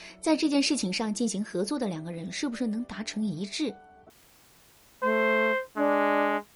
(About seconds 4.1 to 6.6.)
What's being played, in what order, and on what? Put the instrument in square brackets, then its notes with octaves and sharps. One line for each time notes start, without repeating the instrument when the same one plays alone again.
[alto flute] A3 [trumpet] C5
[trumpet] G#3 [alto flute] D4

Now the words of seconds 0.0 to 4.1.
在这件事情上进行合作的两个人是不是能达成一致。